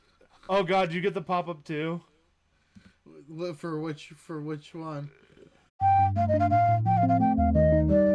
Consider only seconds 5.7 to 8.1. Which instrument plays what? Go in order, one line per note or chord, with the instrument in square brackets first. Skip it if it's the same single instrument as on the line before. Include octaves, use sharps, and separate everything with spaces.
[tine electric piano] G2 [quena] G5
[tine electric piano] G2
[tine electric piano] A3 [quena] F5
[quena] D#5
[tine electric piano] D4
[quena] F5
[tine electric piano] A2 [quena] F5
[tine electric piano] A2
[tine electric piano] F3 [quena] G5
[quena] F5
[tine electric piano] C4
[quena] F5
[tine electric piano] A3 [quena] G5
[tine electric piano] D#2 [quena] F5
[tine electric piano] D#3 [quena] D#5
[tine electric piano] D#4
[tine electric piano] G3 [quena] D5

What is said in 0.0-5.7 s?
Oh God, you get the pop up too. For which for which one?